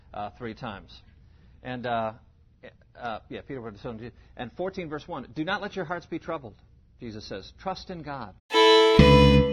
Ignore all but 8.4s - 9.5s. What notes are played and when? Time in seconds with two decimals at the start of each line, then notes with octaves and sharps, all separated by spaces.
8.51 E4 A4
8.99 C#2 D3 B4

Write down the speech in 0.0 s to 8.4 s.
uh, three times, and uh, uh, yeah, Peter would disown him. And 14 verse one. Do not let your hearts be troubled. Jesus says, trust in God.